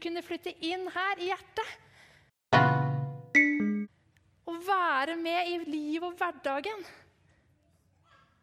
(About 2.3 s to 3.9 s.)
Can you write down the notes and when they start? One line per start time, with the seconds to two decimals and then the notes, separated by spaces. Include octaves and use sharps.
2.53 A#2 C#3 E3 B3 F4 F#4
3.35 D4 B6 C#7
3.60 G#3